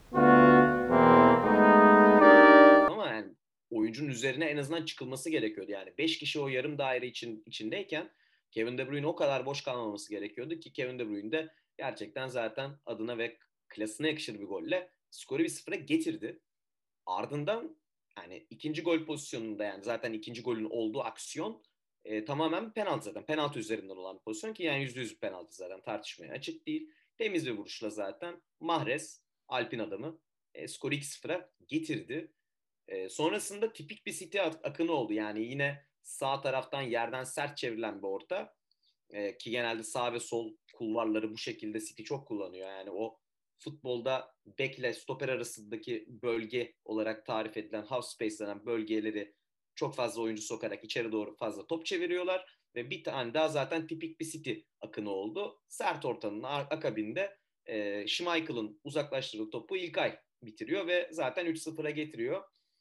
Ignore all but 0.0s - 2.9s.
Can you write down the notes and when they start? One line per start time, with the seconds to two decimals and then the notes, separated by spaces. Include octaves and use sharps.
0.15 D2 B3 F4 F#4
0.89 E2 B2 E3 A#3 C4
1.44 G#3 A3 B3 D#4
2.20 D4 D#4 G4 A#4 D5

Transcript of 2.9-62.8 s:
ama yani oyuncunun üzerine en azından çıkılması gerekiyordu. Yani 5 kişi o yarım daire için içindeyken Kevin De Bruyne o kadar boş kalmaması gerekiyordu ki Kevin De Bruyne de gerçekten zaten adına ve klasına yakışır bir golle skoru bir sıfıra getirdi. Ardından yani ikinci gol pozisyonunda yani zaten ikinci golün olduğu aksiyon e, tamamen penaltı zaten. Penaltı üzerinden olan pozisyon ki yani yüzde yüz penaltı zaten tartışmaya açık değil. Temiz bir vuruşla zaten Mahrez Alp'in adamı e, skoru 2-0'a getirdi. E, sonrasında tipik bir City ak- akını oldu. Yani yine sağ taraftan yerden sert çevrilen bir orta. E, ki genelde sağ ve sol kulvarları bu şekilde City çok kullanıyor. Yani o futbolda back ile stoper arasındaki bölge olarak tarif edilen half space denen bölgeleri çok fazla oyuncu sokarak içeri doğru fazla top çeviriyorlar. Ve bir tane daha zaten tipik bir City akını oldu. Sert ortanın akabinde e, Schmeichel'ın uzaklaştırdığı topu İlkay bitiriyor ve zaten 3-0'a getiriyor